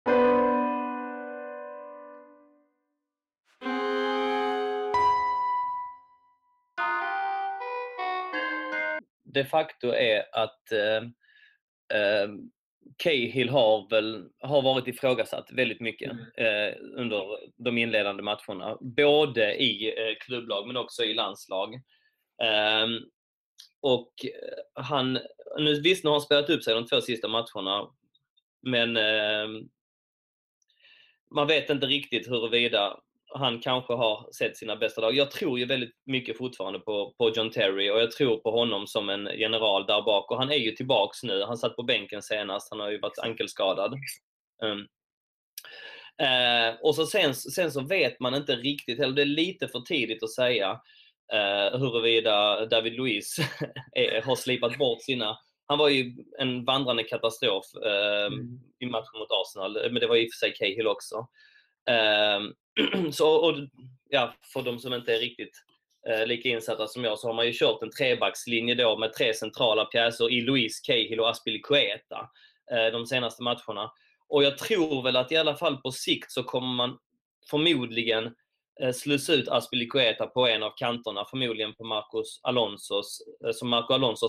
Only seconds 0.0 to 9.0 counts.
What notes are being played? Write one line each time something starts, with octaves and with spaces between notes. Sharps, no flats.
B3 D4 B4 C5
C4 G#4 F#5
B5
F4 A#5 D#6 F#6
G4 F#6
B4
F#4
D#4 C5 G#6 F7
D#4 F#6 G6 C7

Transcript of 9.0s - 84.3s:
de facto är att eh, Cahill har väl har varit ifrågasatt väldigt mycket mm. eh, under de inledande matcherna. Både i eh, klubblag men också i landslag. Ehm, eh, och eh, han, nu, visst nu har han spelat upp sig de två sista matcherna men eh, man vet inte riktigt huruvida han kanske har sett sina bästa dagar. Jag tror ju väldigt mycket fortfarande på, på John Terry och jag tror på honom som en general där bak. Och han är ju tillbaks nu. Han satt på bänken senast. Han har ju varit ankelskadad. Um. Eh, och så sen, sen så vet man inte riktigt, eller det är lite för tidigt att säga eh, huruvida David Luiz är, har slipat bort sina... Han var ju en vandrande katastrof eh, Mm. i matchen mot Arsenal, men det var i och för sig Cahill också. Eh, så, och, ja, för de som inte är riktigt eh, lika insatta som jag så har man ju kört en trebackslinje då med tre centrala pjäser i Luis Cahill och Aspilicueta eh, de senaste matcherna. Och jag tror väl att i alla fall på sikt så kommer man förmodligen slussa ut Aspilicueta på en av kanterna, förmodligen på Marcos Alonsos, eh, som Marco Alonso